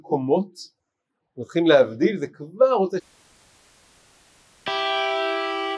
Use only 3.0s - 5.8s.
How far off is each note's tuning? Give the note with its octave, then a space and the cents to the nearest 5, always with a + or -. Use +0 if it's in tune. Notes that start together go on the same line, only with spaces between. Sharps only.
E4 +0 G4 +0